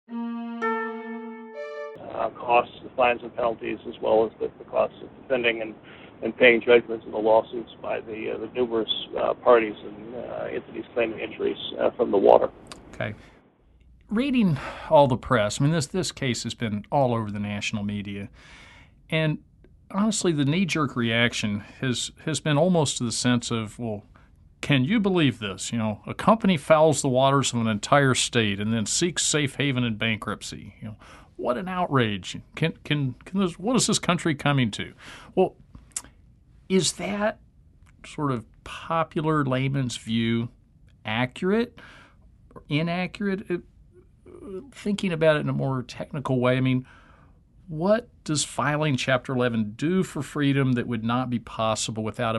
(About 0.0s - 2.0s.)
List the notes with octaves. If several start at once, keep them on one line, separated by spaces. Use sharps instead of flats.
A#3
A4
D5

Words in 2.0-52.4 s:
uh, costs, the fines and penalties, as well as the, the costs of defending and, and paying judgments in the lawsuits by the, uh, the numerous uh, parties and uh, entities claiming injuries from the water. Okay. Reading all the press, I mean, this, this case has been all over the national media. And honestly, the knee jerk reaction has, has been almost to the sense of, well, can you believe this? You know, a company fouls the waters of an entire state and then seeks safe haven in bankruptcy. You know, what an outrage! Can can can this? What is this country coming to? Well, is that sort of popular layman's view accurate or inaccurate? It, thinking about it in a more technical way, I mean, what does filing Chapter 11 do for freedom that would not be possible without a